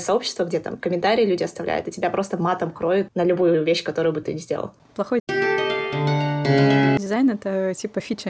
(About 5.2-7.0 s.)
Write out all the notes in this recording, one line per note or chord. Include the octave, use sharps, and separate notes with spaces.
G4
A4
D#5
F5
D3
F#5
A#5
C#3
G#3
E5
F#4